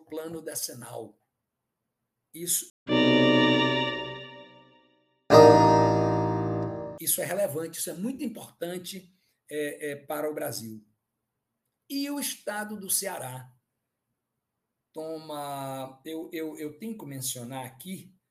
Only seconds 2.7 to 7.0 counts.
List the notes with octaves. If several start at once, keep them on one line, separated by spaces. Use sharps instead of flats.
B1 C3 D5 A#5
A1 D4 D#4 A#4 A#5 D#6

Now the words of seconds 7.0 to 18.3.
isso é relevante, isso é muito importante é, é, para o Brasil. E o estado do Ceará toma. Eu, eu, eu tenho que mencionar aqui,